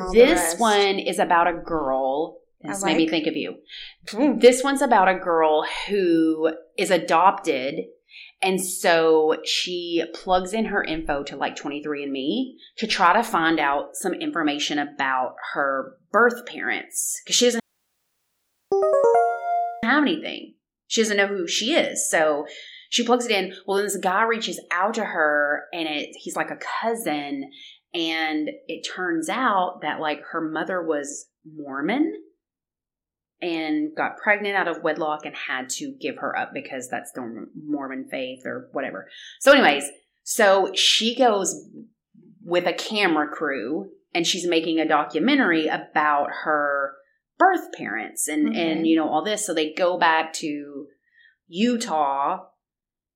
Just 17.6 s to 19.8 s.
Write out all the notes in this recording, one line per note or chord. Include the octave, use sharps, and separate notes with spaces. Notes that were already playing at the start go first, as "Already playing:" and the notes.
G4
D#5
C#5
A#4
F5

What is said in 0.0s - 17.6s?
all this one is about a girl. This made me think of you. This one's about a girl who is adopted. And so she plugs in her info to like 23andMe to try to find out some information about her birth parents because she doesn't